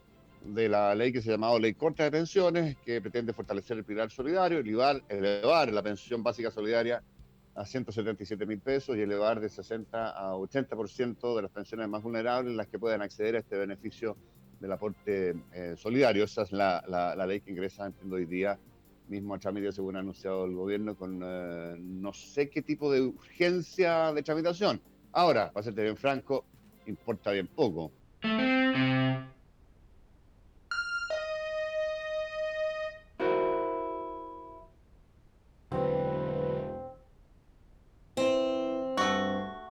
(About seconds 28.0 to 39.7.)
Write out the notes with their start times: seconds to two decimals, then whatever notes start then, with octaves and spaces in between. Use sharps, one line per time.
28.24 A3
28.39 C4
28.75 C3
30.71 F6
31.10 D#5
33.20 E4 F#4 A#4 C5
35.72 E1 D3 F#3 C4 B4
38.17 E3 C4
38.97 G2 A3 F#4